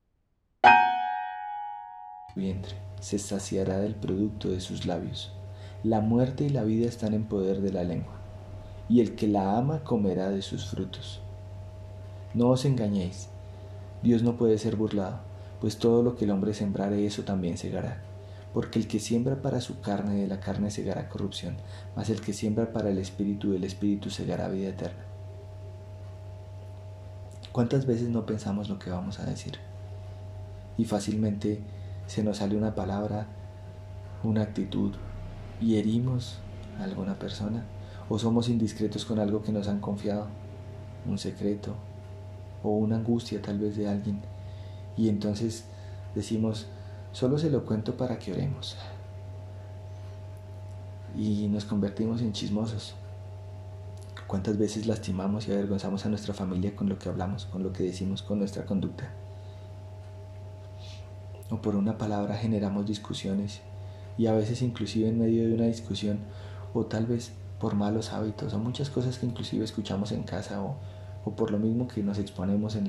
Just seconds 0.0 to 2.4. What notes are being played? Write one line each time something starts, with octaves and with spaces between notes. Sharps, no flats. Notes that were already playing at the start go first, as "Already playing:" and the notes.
F#5 G#5 A#5 G6 D#7